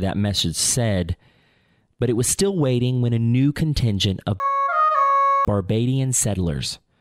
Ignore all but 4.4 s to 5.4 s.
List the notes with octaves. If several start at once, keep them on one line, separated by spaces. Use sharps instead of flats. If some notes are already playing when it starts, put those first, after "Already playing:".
Already playing: C#5
F5
D#5
D#5
C#5